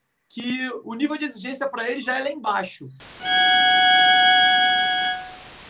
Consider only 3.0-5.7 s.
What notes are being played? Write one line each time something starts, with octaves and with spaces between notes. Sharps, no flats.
F#5 G#6